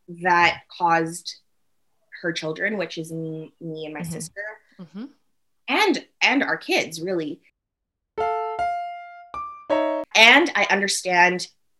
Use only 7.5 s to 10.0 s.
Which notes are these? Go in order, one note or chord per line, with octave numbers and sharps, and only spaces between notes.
A4 F5
F5
D6
D#4 C#5 E5 A#5